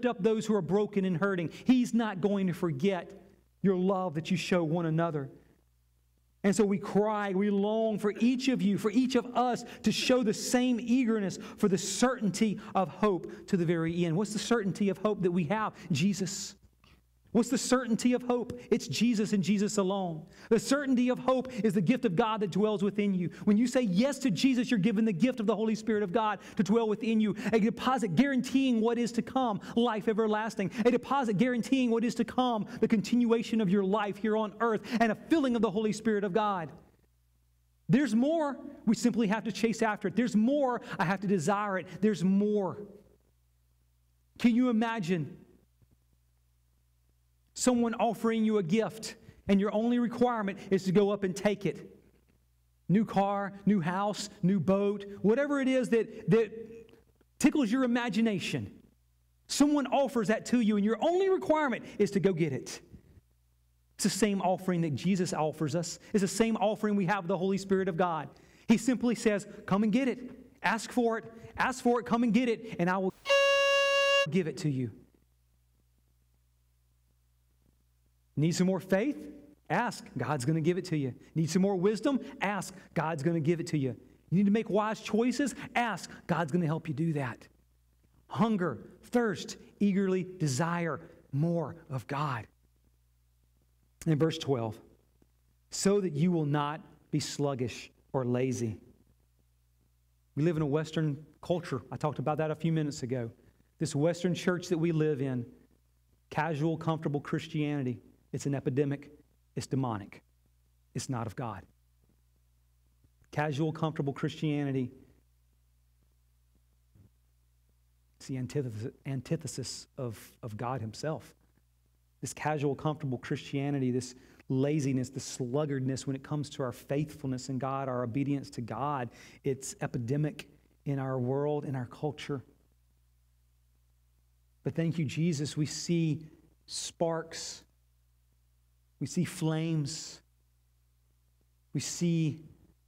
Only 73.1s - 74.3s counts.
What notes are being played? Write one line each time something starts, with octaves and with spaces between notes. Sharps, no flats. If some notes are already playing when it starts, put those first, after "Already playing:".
C#5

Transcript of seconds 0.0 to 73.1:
up those who are broken and hurting. He's not going to forget your love that you show one another. And so we cry, we long for each of you, for each of us to show the same eagerness for the certainty of hope to the very end. What's the certainty of hope that we have? Jesus. What's the certainty of hope? It's Jesus and Jesus alone. The certainty of hope is the gift of God that dwells within you. When you say yes to Jesus, you're given the gift of the Holy Spirit of God to dwell within you, a deposit guaranteeing what is to come, life everlasting, a deposit guaranteeing what is to come, the continuation of your life here on earth, and a filling of the Holy Spirit of God. There's more. We simply have to chase after it. There's more. I have to desire it. There's more. Can you imagine someone offering you a gift and your only requirement is to go up and take it. New car, new house, new boat, whatever it is that, that tickles your imagination. Someone offers that to you, and your only requirement is to go get it. It's the same offering that Jesus offers us. It's the same offering we have the Holy Spirit of God. He simply says, Come and get it. Ask for it. Ask for it. Come and get it, and I will